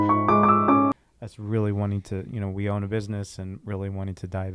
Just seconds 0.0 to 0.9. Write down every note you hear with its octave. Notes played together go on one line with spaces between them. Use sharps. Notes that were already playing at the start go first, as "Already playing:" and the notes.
Already playing: G#2 B5
C#6
G#3 D6
D6
E6
C#4 D6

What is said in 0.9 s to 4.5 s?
us really wanting to you know we own a business and really wanting to dive